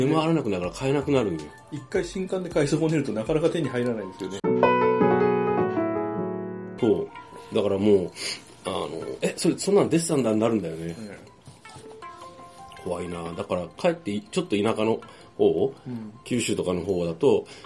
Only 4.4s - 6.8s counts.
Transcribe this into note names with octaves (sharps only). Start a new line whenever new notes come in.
B2 F#3 A4
B4
A4
B2 F#3 G#4
F#4
G#4
G#4
A2 F#3 F#4
E4
G#4
A2 F#3